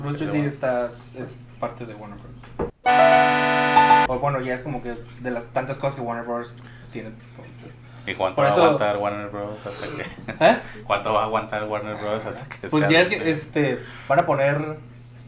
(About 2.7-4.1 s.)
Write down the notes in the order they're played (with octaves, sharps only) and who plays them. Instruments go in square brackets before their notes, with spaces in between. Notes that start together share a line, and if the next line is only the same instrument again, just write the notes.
[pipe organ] D3 B3 D4 [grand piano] F#5
[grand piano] E5
F#5
A5
A5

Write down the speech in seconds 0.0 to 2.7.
Rooster Teeth está, es parte de Warner Bros.